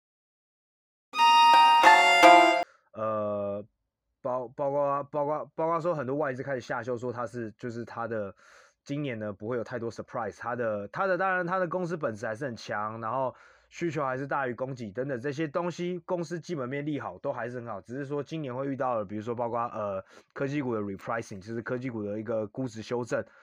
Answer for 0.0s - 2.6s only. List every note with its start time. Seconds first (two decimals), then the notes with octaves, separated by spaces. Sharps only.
1.14 A#5 D#6
1.53 G5
1.83 F#3 G#4 F5 A5
2.23 F3 E4 G5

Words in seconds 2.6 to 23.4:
呃包包括包括包括说很多外资开始下修，说它是就是它的 今年呢不会有太多 surprise，它的它的当然它的公司本质还是很强，然后 需求还是大于供给等等这些东西，公司基本面利好都还是很好，只是说今年会遇到了，比如说包括呃 科技股的 repricing，就是科技股的一个估值修正。